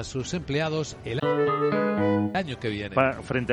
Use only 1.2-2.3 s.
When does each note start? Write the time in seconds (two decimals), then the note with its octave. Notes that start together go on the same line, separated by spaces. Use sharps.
1.22 D3 B4
1.36 A4
1.47 D3 G#4
1.60 A4
1.72 G#3 B4
1.97 G#2 B4